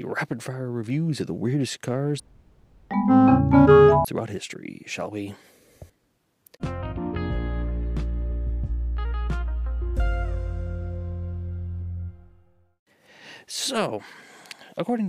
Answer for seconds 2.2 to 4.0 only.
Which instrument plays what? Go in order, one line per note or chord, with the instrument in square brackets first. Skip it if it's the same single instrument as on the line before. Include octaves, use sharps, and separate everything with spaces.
[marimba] G3 G#3 B3
[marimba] A2 [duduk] C4
[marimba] E2 C#3 C#4
[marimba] D3 B3 A5 [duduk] C#4
[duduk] G#4 [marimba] C#6 F6
[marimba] E5 G#5 B5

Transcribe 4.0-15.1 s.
throughout history, shall we? So, according